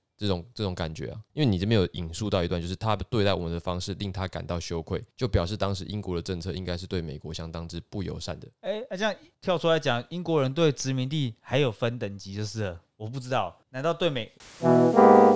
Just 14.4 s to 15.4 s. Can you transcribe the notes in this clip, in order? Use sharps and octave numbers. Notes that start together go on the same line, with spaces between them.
B2 E3
G#2 G#3 A#3 B3 G4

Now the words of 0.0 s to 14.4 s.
这种这种感觉啊，因为你这边有引述到一段，就是他对待我们的方式令他感到羞愧，就表示当时英国的政策应该是对美国相当之不友善的。哎，那这样跳出来讲，英国人对殖民地还有分等级就是了。我不知道，难道对美？